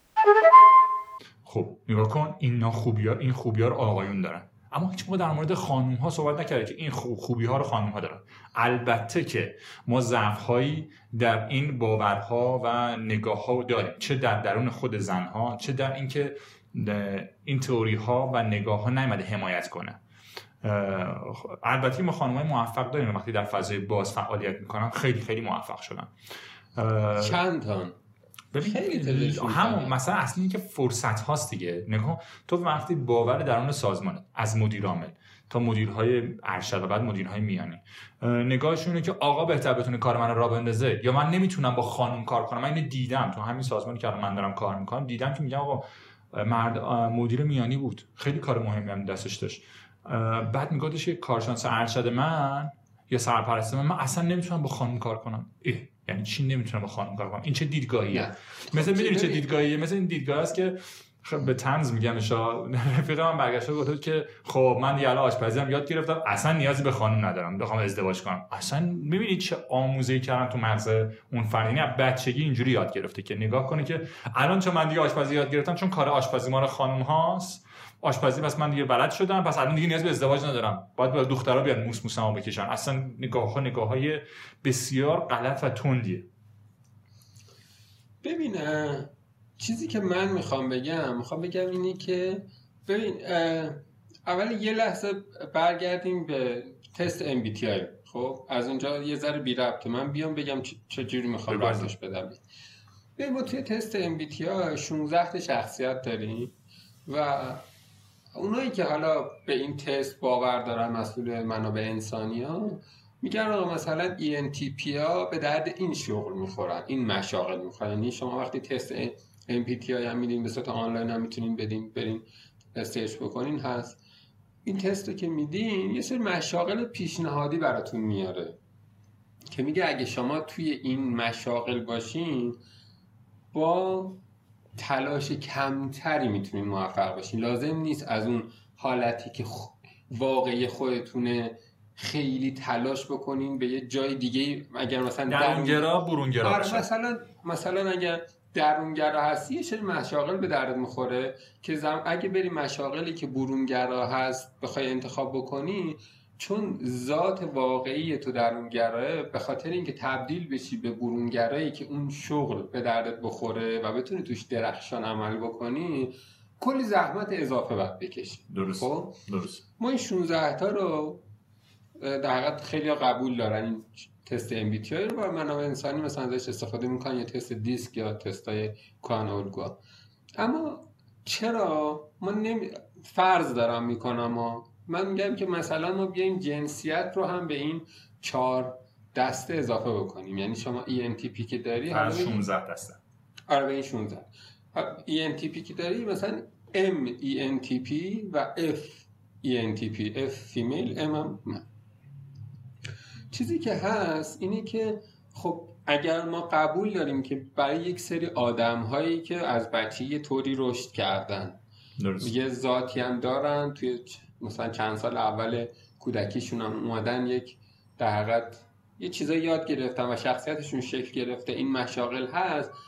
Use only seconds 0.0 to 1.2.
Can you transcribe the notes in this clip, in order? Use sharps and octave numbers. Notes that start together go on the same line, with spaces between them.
A5
G#4
A4
E5
C6